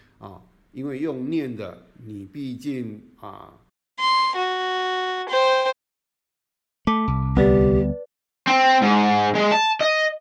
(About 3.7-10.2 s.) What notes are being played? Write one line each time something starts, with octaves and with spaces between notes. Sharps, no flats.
C6
F#4
C5 G5
A3 A5 D6 B6
C2
D2 G3 B3 G4 B4 D5 A6
C4
G#2
G#3
A5
D#5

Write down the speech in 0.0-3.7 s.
啊，因为用念的，你毕竟啊